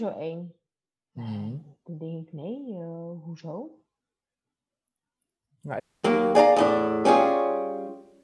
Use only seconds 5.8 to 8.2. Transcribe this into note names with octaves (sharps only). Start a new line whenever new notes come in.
D#2 F#3 A#3
G#4 D5 F5 A#5
E2 A2 D4
G3 C#4 F4 G#4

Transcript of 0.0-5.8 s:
zo één. Hmm. Dan denk ik nee, uh, hoezo? Nou,